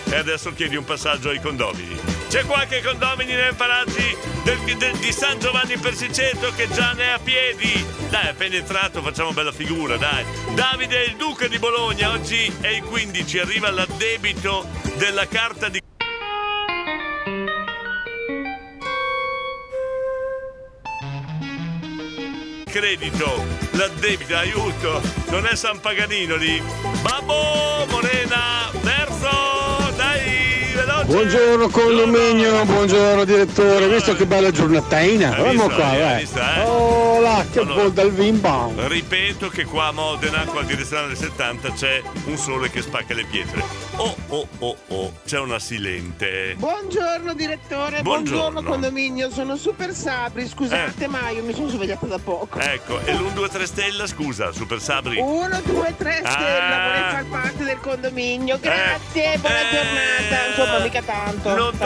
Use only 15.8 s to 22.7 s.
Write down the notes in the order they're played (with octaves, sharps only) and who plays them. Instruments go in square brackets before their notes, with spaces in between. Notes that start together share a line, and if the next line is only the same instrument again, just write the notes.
[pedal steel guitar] A#4
G#4
F4
D#4
D5
G3
D#5
A#4
F#6
A#4
C#4
G5
[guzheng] B4 C5 [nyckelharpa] C#6
[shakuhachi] C5
[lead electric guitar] A5
C#3
D#3
C#4
E3
D#4
A#4
C#4
D#4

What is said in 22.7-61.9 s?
credito. L'addebito, aiuto, non è San Paganino lì. Babbo, Morena, verso, dai. Buongiorno condominio, buongiorno direttore, visto che bella giornatina? Visto, qua, vai. eh? Oh che Allora. bel dal bon. Ripeto che qua a Modena, qua a direzione del 70, c'è un sole che spacca le pietre. Oh, oh, oh, oh, c'è una silente. Buongiorno direttore, Buongiorno. buongiorno, condominio, sono super Sabri, scusate ma io mi sono svegliata da poco. Ecco, e l'1, 2, 3 stella, scusa, Super Sabri. 1, 2, 3 Ah. stella, vorrei far parte del condominio, grazie, buona eh, giornata, insomma mica tanto, Non sta